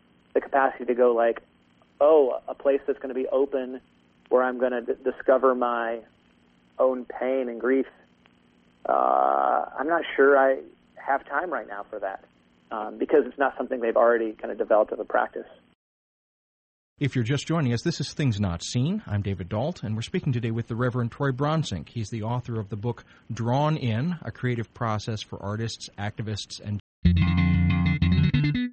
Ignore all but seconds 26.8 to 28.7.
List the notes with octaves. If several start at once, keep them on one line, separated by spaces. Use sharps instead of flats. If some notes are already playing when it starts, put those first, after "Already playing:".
F2 F3
D#3
F2
D#3
F2 D3
F2
F2
D3
F2 D#3
F#3
D3
F#3
D3 B3
D4
B3